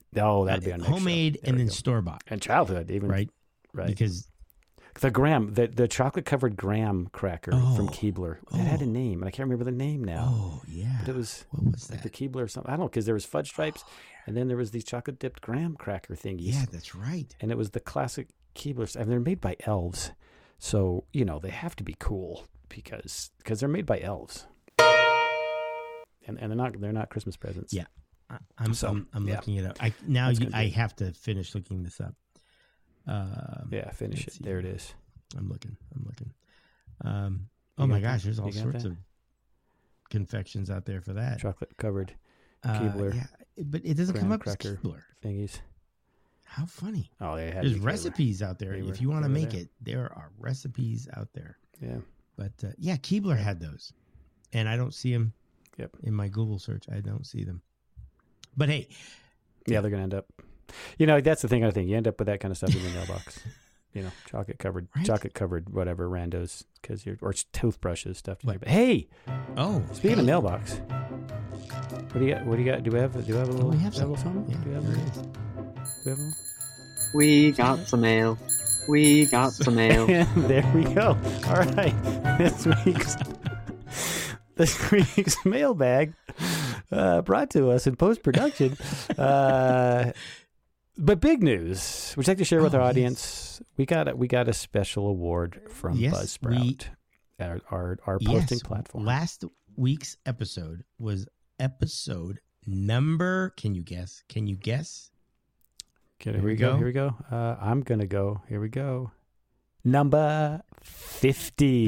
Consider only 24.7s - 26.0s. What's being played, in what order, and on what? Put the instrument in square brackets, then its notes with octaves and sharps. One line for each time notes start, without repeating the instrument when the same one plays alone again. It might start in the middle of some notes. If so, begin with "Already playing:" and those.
[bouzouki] A#4 D#5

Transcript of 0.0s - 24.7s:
Oh, that'd uh, be on next homemade and then store bought, and childhood even right? right. Because the graham, the the chocolate covered graham cracker from Oh. Keebler. It had a name, and I can't remember the name now. oh yeah, But it was what was like that? the Keebler or something. I don't know because there was fudge stripes, and then there was these chocolate dipped graham cracker thingies. yeah, that's right. and it was the classic Keebler. And they're made by elves, so you know they have to be cool because because they're made by elves,